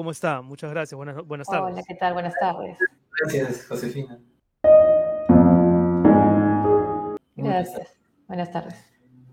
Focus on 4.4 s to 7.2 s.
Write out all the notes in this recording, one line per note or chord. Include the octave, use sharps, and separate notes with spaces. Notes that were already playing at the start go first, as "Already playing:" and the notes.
D#5
F2
G#2
G#4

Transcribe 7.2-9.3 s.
Gracias. Buenas tardes.